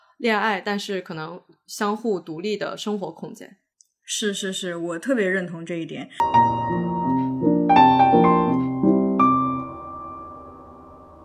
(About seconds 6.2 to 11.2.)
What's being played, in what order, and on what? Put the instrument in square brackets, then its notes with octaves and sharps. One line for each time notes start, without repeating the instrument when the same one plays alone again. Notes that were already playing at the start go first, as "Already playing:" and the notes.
Already playing: [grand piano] A#5
[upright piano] A#2 [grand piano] A#5
[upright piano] F3 A#3
C3
F3 A#3 D4
[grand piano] G5
[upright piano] C3 [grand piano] A5
[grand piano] G5
[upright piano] F3 A#3 D4
[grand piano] C6
[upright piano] C3
G3 C4 E4
[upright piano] C3 [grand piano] D6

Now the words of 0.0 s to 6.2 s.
恋爱，但是可能相互独立的生活空间。是是是，我特别认同这一点。